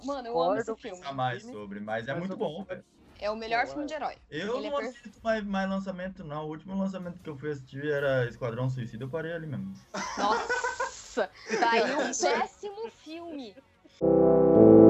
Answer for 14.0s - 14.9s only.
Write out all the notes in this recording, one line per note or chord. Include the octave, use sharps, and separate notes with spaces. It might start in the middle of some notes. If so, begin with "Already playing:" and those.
Already playing: C2 C3 E3
A2